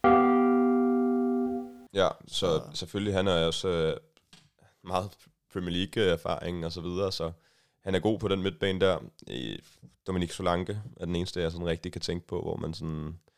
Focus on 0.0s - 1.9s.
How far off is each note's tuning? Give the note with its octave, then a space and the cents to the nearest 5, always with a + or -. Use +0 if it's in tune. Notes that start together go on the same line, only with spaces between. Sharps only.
B3 +0 G4 -10 F5 +0